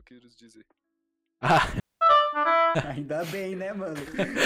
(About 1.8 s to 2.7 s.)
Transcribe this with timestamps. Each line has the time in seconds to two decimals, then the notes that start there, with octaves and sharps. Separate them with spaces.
2.02 E5
2.09 D5
2.35 D4
2.45 E4